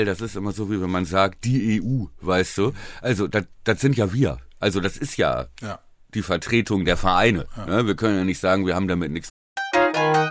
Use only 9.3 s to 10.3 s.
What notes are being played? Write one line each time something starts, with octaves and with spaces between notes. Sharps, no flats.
G5
D#4 F4 G#4 C#5 F5
D#3 F4 B4 G#5
D#5 F#5 G5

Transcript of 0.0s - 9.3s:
das ist immer so, wie wenn man sagt, die EU, weißt du. Also das, das sind ja wir. Also das ist ja, Ja. Die Vertretung der Vereine. Ne? Wir können ja nicht sagen, wir haben damit nichts